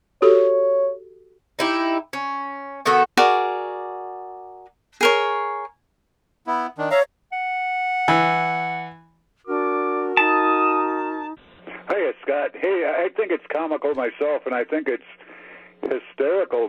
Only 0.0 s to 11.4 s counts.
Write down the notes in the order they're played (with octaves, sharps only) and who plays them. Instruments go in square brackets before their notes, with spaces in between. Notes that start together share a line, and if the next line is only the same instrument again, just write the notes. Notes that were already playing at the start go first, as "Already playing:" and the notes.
[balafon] F#4 G4 A4 [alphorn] C#5
[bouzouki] D#4 E4 G4
C#4
D#3 B3 F#4 A4
[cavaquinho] F#4 G#4 A#4 D5
G#4 A#4 C#5
[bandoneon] B3 E4
D#3 D4
[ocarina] C#5 [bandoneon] E5 F5 A#5
[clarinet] F#5
[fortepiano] E3
[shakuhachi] D4 [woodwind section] F#4 A#4 [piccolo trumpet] D6
[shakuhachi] D#4 [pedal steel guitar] A5 [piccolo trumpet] D#6